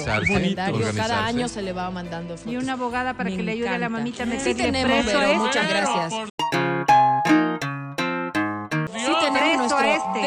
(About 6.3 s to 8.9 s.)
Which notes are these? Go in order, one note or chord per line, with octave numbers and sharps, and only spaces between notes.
A#5
C#3 F3
C3 G#5
F3 A#3 D#4
C#3
F3 C4
G#2
D#3 A#3